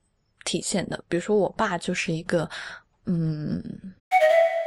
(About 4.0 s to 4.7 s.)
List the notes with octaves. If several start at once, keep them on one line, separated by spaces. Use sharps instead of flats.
F#5
D#5
E5